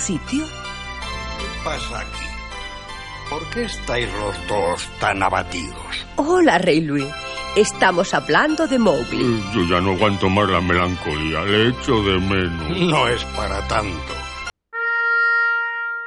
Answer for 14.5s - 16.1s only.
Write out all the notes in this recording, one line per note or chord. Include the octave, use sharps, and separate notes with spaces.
A#4